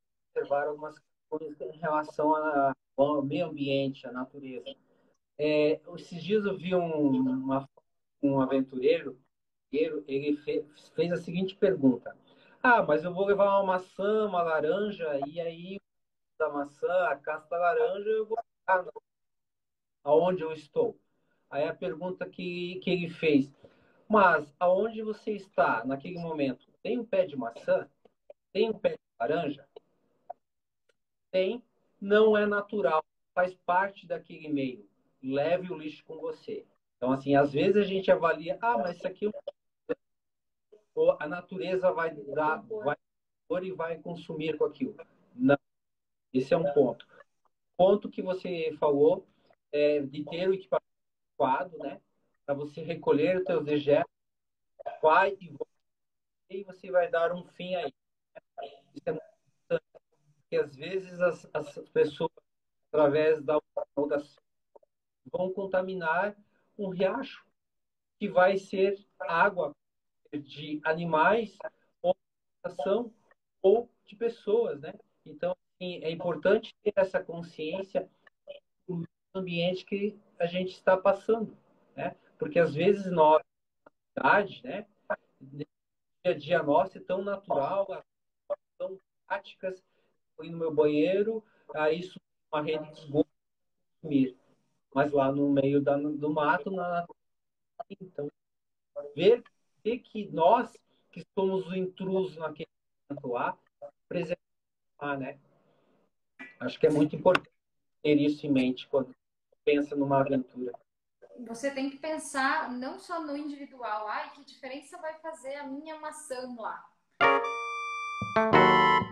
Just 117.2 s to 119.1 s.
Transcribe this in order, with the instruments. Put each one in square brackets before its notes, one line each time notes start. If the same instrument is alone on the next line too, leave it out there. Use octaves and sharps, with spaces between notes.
[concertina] C#4 G#4 [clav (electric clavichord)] A#4 D5 F5
[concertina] D6
[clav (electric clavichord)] A3
[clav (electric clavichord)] D#2 F#3 F#4 [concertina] A4 B5 C6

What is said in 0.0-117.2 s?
observar algumas em relação ao meio ambiente, à natureza. É, esses dias eu vi um, uma, um aventureiro, ele fez, fez a seguinte pergunta: Ah, mas eu vou levar uma maçã, uma laranja, e aí da maçã, a casca laranja, eu vou ficar aonde eu estou. Aí a pergunta que, que ele fez, mas aonde você está naquele momento? Tem um pé de maçã? Tem um pé de laranja? Tem, não é natural, faz parte daquele meio. Leve o lixo com você. Então, assim, às vezes a gente avalia, ah, mas isso aqui é a natureza vai dar, vai e vai consumir com aquilo. Não. Esse é um ponto. Ponto que você falou é de ter o equipamento adequado, né? Para você recolher os seus dejetos, vai e volta, e você vai dar um fim aí. Isso é muito porque às vezes as, as pessoas, através da vão contaminar um riacho que vai ser água de animais ou ação ou de pessoas, né? Então, assim, é importante ter essa consciência do ambiente que a gente está passando, né? Porque às vezes nós, na cidade, né? dia a dia nosso é tão natural, tão práticas, fui no meu banheiro, aí isso uma rede de esgoto, mas lá no meio da, do mato, na então ver, ver que nós que somos o intruso naquele lá, preservar, né? Acho que é muito importante ter isso em mente quando pensa numa aventura. Você tem que pensar não só no individual, ai, que diferença vai fazer a minha maçã lá.